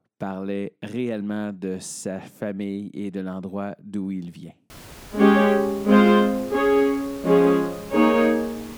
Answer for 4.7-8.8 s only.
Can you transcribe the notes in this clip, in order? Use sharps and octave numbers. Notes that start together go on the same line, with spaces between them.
G#3 C#4 G4 C#5
G#3 C4 F4 C5
C#4 G#4 C#5
F3 G#3 C#4 G#4
A#3 D#4 G#4 C#5